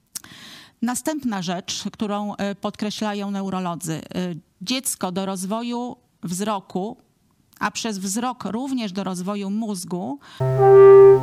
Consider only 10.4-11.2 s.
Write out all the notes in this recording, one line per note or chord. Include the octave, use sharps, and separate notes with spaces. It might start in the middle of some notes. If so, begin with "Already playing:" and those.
Already playing: C3
G4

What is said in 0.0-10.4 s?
Następna rzecz, którą y, podkreślają neurolodzy. Dziecko do rozwoju wzroku, a przez wzrok również do rozwoju mózgu,